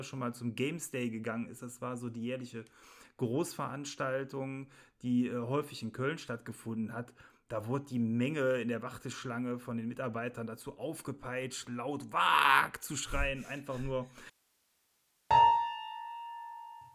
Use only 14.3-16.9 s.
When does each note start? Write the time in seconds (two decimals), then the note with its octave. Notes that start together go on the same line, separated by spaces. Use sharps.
15.31 A5 A#5